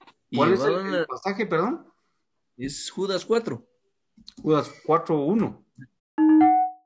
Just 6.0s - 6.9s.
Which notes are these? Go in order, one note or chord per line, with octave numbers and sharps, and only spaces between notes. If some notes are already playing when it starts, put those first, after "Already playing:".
D#4
D#4
F#5